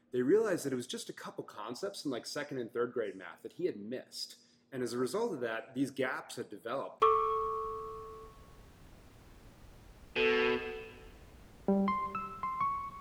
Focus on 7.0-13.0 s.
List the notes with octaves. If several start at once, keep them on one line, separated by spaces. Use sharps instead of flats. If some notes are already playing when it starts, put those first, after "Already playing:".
A4 C#6 D6 E6
B2 A4
G3
C6
E6
C6
C#6